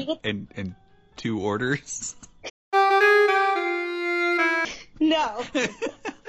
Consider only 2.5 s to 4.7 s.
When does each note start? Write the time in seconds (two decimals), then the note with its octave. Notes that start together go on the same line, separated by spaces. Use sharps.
2.73 G4
2.90 G4
3.01 G#4
3.28 G4
3.55 F4
4.39 E4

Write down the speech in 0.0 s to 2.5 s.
we get- and and two orders.